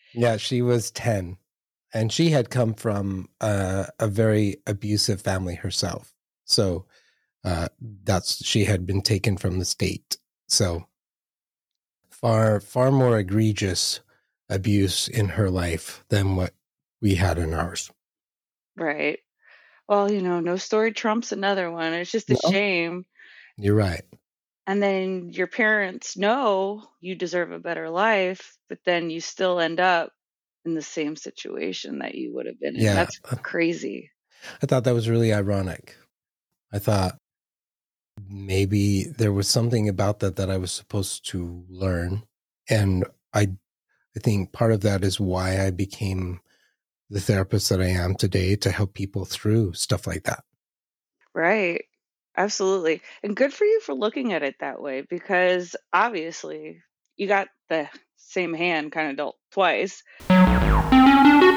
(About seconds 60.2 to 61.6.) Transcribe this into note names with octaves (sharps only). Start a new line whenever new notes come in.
F#3
B1
G#1
C4
C#4
D4
F#4